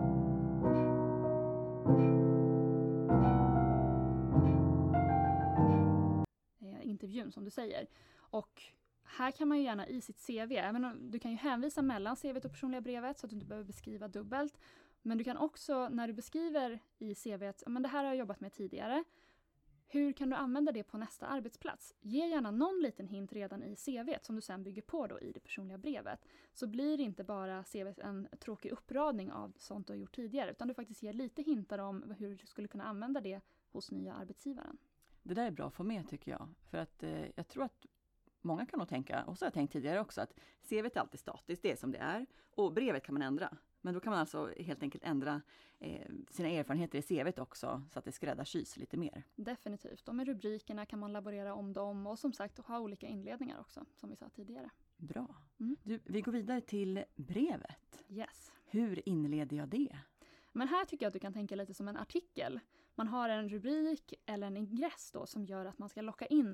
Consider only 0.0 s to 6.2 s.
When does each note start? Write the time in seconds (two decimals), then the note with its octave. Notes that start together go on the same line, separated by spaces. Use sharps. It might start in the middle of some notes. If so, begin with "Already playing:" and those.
Already playing: C#2 C3 E3 G3 F5
0.61 B2 F#3 B3 D#4
1.23 D#5
1.86 C3 E3 A3 C4
3.09 C2 A#2 G3 B3 F5
3.24 F#5
3.40 F#5
3.55 F5
3.71 E5
4.32 F2 C3 D#3
4.94 F5
5.09 G5
5.24 G5
5.40 G5
5.56 G2 D#3 G3 A#3 A5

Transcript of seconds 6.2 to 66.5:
eh, intervjun som du säger. Och här kan man ju gärna i sitt CV, även om, du kan ju hänvisa mellan CV och personliga brevet så att du inte behöver beskriva dubbelt. Men du kan också när du beskriver i CVt, men det här har jag jobbat med tidigare. Hur kan du använda det på nästa arbetsplats? Ge gärna någon liten hint redan i CV som du sen bygger på då i det personliga brevet. Så blir inte bara CV en tråkig uppradning av sånt du har gjort tidigare, utan du faktiskt ger lite hintar om hur du skulle kunna använda det hos nya arbetsgivaren. Det där är bra att få med tycker jag, för att eh, jag tror att många kan nog tänka, och så har jag tänkt tidigare också, att CVt är alltid statiskt, det är som det är, och brevet kan man ändra. Men då kan man alltså helt enkelt ändra eh, sina erfarenheter i CVt också så att det skräddarsys lite mer. Definitivt, och med rubrikerna kan man laborera om dem och som sagt ha olika inledningar också, som vi sa tidigare. Bra. Mm. Du, vi går vidare till brevet. Yes. Hur inleder jag det? Men här tycker jag att du kan tänka lite som en artikel. Man har en rubrik eller en ingress då som gör att man ska locka in